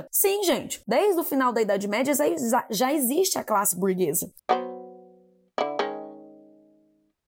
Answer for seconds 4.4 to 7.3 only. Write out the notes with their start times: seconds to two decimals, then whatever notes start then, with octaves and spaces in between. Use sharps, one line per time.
4.49 F#3 B3 C5
5.58 D3 E4
5.79 D#3 G#3 C#4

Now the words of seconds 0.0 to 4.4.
Sim, gente. Desde o final da Idade Média já existe a classe burguesa.